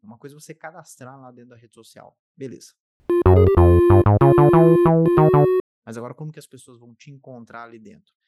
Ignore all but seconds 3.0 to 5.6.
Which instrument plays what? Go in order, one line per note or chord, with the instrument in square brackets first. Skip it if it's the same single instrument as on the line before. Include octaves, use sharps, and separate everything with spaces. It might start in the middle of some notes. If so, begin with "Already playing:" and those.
[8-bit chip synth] F4
[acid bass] F#2 [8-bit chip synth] F#4
[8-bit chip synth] G#4
G4
[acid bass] F2 [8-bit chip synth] F4
[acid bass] G2
G#2
[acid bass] C#3 [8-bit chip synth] F4
[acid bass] D3
E3
E3
[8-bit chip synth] F4
[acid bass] D#3 [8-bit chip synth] F#4
[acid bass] D3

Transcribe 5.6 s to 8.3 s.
Mas agora, como que as pessoas vão te encontrar ali dentro?